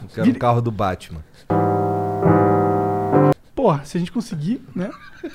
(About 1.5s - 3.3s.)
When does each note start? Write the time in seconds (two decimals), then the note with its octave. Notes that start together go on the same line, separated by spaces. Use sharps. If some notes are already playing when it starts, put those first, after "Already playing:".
Already playing: G#2 E3 G3
2.22 G#2 E3 G3
3.12 D3 G3 C4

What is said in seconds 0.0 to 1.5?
Eu quero Vira- o carro do Batman.